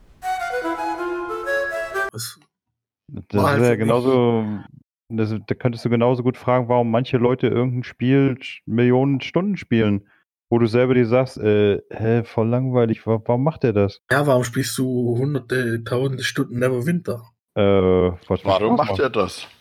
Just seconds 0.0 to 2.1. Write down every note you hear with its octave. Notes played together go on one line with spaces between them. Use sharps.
F#5
F5
B4
E4
G#5
F4
A4
C#5
E5
G4